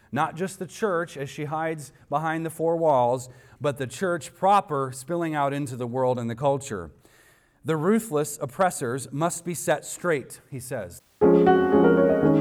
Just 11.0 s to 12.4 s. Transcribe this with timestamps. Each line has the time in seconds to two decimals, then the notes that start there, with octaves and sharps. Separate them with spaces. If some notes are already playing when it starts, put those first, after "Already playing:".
11.21 F3 G#3 C#4 G#4
11.46 F#4
11.72 F3 G#3 C#4 G#4
11.84 A#4
11.97 C#5
12.09 D#5
12.23 D#3 G#3 C#4